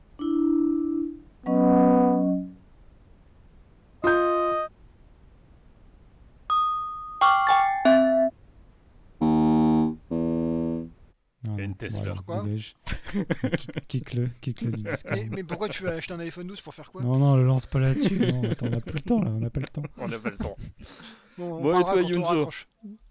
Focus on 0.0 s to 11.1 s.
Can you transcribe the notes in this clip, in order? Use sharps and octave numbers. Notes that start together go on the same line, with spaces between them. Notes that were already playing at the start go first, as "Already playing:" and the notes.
D4 E4
F#3 B3 C#4 D#5
F4 D#5 G6
D#6
G5 C#6 D6 F6
G5 G#5 A6
C4 E5
D#2
E2